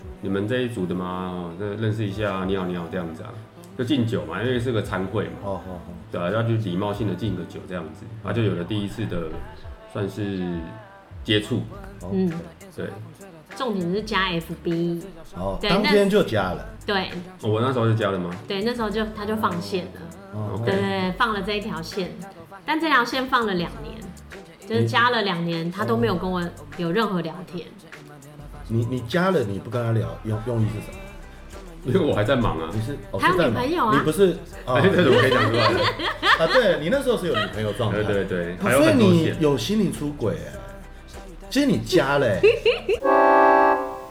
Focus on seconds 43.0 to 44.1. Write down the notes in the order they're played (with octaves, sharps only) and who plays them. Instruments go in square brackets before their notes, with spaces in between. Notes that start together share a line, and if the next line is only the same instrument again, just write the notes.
[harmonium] C#4 D4 E4 G4 C5 C#5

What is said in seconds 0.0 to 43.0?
你们这一组的吗？哦，那认识一下，你好你好这样子啊，就敬酒嘛，因为是个餐会嘛，哦哦哦，对啊，要去礼貌性的敬个酒这样子，然后就有了第一次的算是。接触，嗯，对，重点是加 FB，哦，当天就加了，对，我那时候就加了吗？对，那时候就他就放线了，哦，对对，放了这一条线，但这条线放了两年，就是加了两年，他都没有跟我有任何聊天。你你加了，你不跟他聊，用用意是什么？因为我还在忙啊，你是还有女朋友啊？你不是？哎，这怎么可以讲出来啊？对，你那时候是有女朋友状态，对对对，所以你有心理出轨哎。其实你加了、欸，